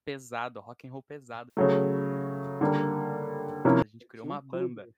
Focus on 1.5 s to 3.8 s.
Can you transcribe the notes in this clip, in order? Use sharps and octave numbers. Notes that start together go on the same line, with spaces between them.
C#3 F#3 A3
D3 G3 A#3
C3 F3 A#3 C#4 E4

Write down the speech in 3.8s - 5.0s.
A gente criou um uma clube, banda.